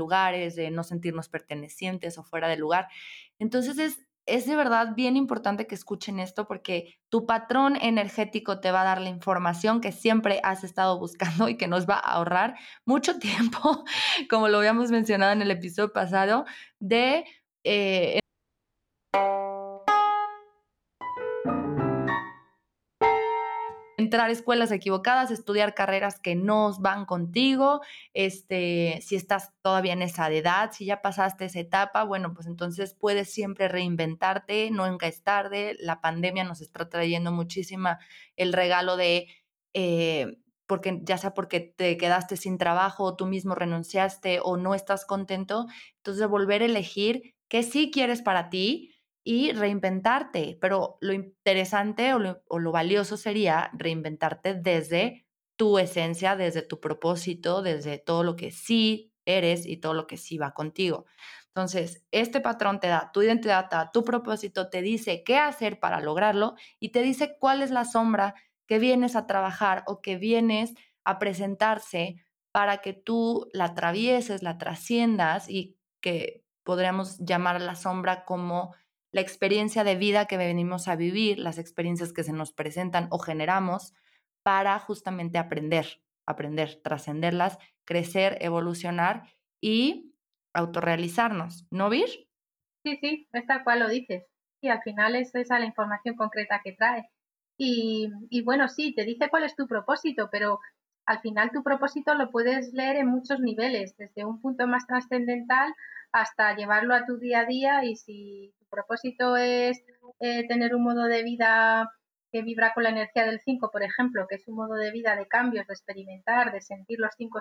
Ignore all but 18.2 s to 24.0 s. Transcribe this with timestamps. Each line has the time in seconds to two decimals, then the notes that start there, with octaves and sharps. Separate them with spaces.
19.14 G3
19.88 G#4
21.01 B5
21.17 A4 B4
21.45 F2 A#3 D4 D#6
21.63 D3 G#3
21.77 C2 C#4 E4 G4 E6
22.07 A#5 B5 C#6 A6 A#6
23.01 A4 G5 A#5 C7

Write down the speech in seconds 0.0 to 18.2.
lugares, de no sentirnos pertenecientes o fuera de lugar. Entonces es, es de verdad bien importante que escuchen esto porque tu patrón energético te va a dar la información que siempre has estado buscando y que nos va a ahorrar mucho tiempo, como lo habíamos mencionado en el episodio pasado, de eh,